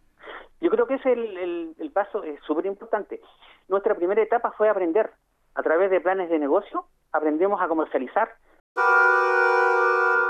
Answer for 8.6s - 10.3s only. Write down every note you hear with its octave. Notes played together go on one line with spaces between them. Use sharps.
F#4 G4 A#4 B4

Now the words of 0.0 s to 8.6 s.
Yo creo que ese es el, el, paso es súper importante. Nuestra primera etapa fue aprender a través de planes de negocio, aprendemos a comercializar.